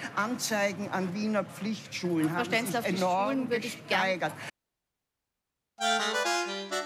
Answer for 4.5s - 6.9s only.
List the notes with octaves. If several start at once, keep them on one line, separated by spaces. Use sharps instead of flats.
A3 F5 G5
G#3 A3
B4 D5
F4 G#5
G3
D4 F#4 E5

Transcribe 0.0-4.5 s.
Anzeigen an Wiener Pflichtschulen haben sich enorm gesteigert.